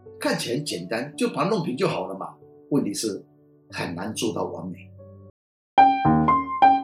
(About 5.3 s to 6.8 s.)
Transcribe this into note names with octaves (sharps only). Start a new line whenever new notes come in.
G5
D#2
C6
G5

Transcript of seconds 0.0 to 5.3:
看起来很简单，就把它弄平就好了嘛。问题是。很难做到完美。